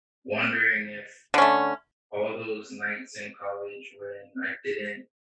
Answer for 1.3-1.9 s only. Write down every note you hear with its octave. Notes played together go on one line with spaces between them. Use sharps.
D3 A3 C#4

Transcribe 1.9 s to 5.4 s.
all those nights in college when I didn't